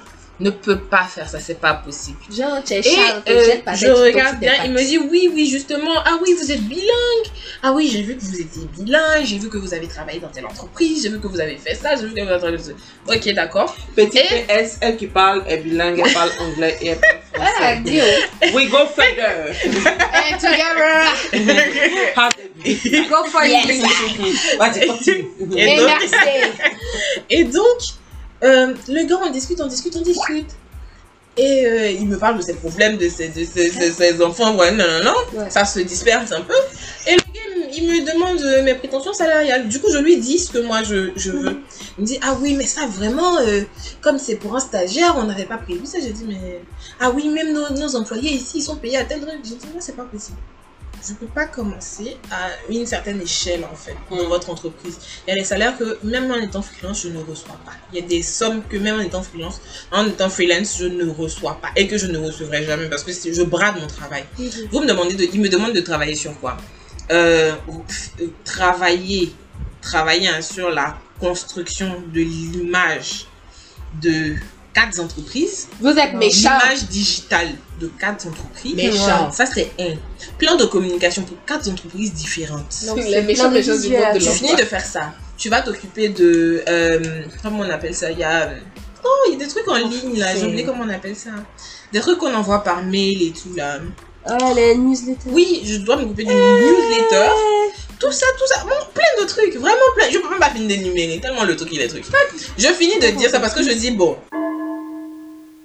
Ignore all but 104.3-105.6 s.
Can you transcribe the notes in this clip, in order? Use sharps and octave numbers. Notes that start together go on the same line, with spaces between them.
D#4 F4 F#4 E5 C6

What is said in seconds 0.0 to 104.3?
Ne peut pas faire ça, c'est pas possible. Genre, tu es Et euh, je regarde bien, il me dit oui, oui, justement, ah oui, vous êtes bilingue. Ah oui, j'ai vu que vous étiez bilingue, j'ai vu que vous avez travaillé dans telle entreprise, j'ai vu que vous avez fait ça, j'ai vu que vous avez travaillé dans Ok, d'accord. Petit Et- PS, elle qui parle est bilingue, elle parle anglais et elle parle. Ah, français. Dio. We go further. And together. Go for Yes. Vas-y, continue. Et donc- merci. Et donc, euh, le gars, on discute, on discute, on discute. Et euh, il me parle de ses problèmes, de ses, de ses, de ses enfants, voilà, non, non, non. Ouais. Ça se disperse un peu. Et le gars, il me demande euh, mes prétentions salariales. Du coup, je lui dis ce que moi je, je veux. Il me dit, ah oui, mais ça vraiment, euh, comme c'est pour un stagiaire, on n'avait pas prévu ça. J'ai dit, mais, ah oui, même nos, nos employés ici, ils sont payés à tel truc. J'ai dit, non, c'est pas possible. Je peux pas commencer à une certaine échelle, en fait, dans votre entreprise. Il y a des salaires que, même en étant freelance, je ne reçois pas. Il y a des sommes que, même en étant freelance, en étant freelance, je ne reçois pas. Et que je ne recevrai jamais parce que je brade mon travail. Vous me demandez de, il me demande de travailler sur quoi? Euh, euh, Travailler, travailler hein, sur la construction de l'image de quatre entreprises. Vous êtes méchants. L'image digitale de quatre entreprises. Méchants. Ça, c'est un. Plan de communication pour quatre entreprises différentes. Donc, C'est les méchants, méchants du monde de Tu finis de faire ça. Tu vas t'occuper de. euh, comment on appelle ça? Il y a. Oh, il y a des trucs en ligne là. J'ai oublié comment on appelle ça. Des trucs qu'on envoie par mail et tout là. Ah, les newsletters. Oui, je dois m'occuper d'une newsletter. Tout ça, tout ça. Bon, plein de trucs. Vraiment plein. Je peux même pas finir d'énumérer tellement le truc il est truc. Je finis de dire ça parce que je dis bon.